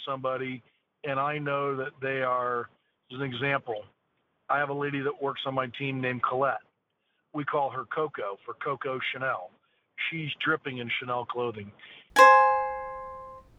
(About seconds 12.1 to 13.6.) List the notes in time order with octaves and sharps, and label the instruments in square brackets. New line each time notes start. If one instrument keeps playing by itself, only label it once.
[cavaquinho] C5 G#5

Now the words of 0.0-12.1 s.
somebody and I know that they are, as an example, I have a lady that works on my team named Colette. We call her Coco for Coco Chanel. She's dripping in Chanel clothing.